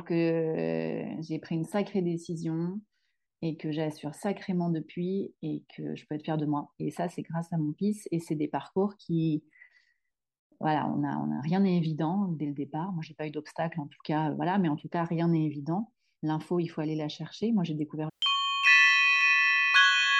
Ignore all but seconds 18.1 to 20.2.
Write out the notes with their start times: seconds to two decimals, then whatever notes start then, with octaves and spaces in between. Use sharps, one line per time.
18.22 C#6 G7
18.63 A6 B6 D#7 E7
19.21 D#7
19.74 C#6 F#6 G#6 G7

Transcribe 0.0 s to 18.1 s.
que euh, j'ai pris une sacrée décision et que j'assure sacrément depuis et que je peux être fière de moi. Et ça, c'est grâce à mon fils et c'est des parcours qui, voilà, on a, rien n'est évident dès le départ. Moi, j'ai pas eu d'obstacle en tout cas, voilà, mais en tout cas, rien n'est évident. L'info, il faut aller la chercher. Moi, j'ai découvert